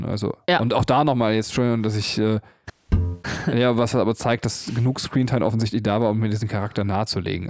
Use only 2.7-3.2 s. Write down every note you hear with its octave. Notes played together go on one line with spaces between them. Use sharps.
F2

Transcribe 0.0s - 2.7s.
Also, Ja. Und auch da nochmal jetzt, Entschuldigung, dass ich, äh,